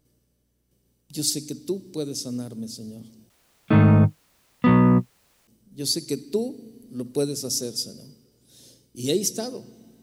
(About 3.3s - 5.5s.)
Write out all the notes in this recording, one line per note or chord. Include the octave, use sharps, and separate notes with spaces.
G#2 D#3 A3 D#4
B2 F#3 B3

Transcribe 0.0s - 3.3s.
yo sé que tú puedes sanarme, Señor.